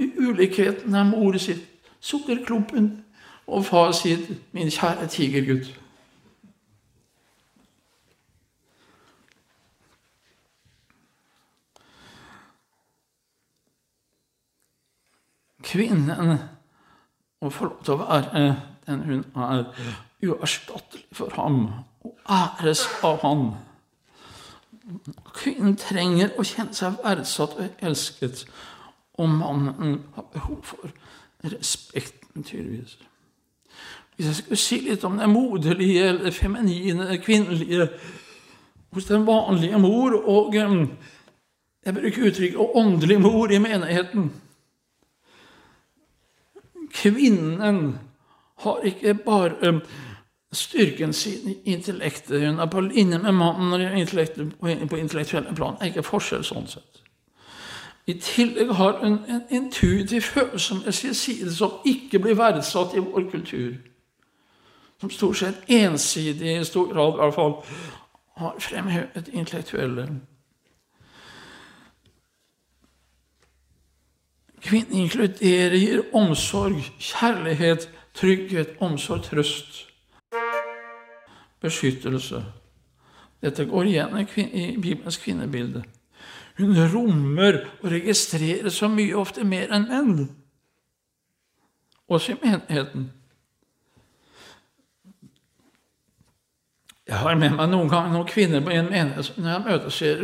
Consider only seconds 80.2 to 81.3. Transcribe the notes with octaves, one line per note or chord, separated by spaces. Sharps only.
A#3 A#4
D5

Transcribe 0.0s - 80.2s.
ulikheten der mor sier 'sukkerklumpen', og far sier 'min kjære tigergutt'. Kvinnen å få lov til å være den hun er, uerstattelig for ham og æres av ham. Kvinnen trenger å kjenne seg verdsatt og elsket, og mannen har behov for respekt, tydeligvis. Hvis jeg skulle si litt om det moderlige, eller feminine, kvinnelige hos den vanlige mor, og jeg bruker uttrykket 'åndelig mor' i menigheten Kvinnen har ikke bare styrken sin i intellektet. Hun er på linje med mannen på intellektuelle plan. Det er ikke forskjell sånn sett. I tillegg har hun en intuitiv følelsesmessig side som ikke blir verdsatt i vår kultur. Som stort sett ensidig, i stor grad i hvert fall, har fremhevet intellektuelle. Kvinnen inkluderer, gir omsorg, kjærlighet, trygghet, omsorg, trøst,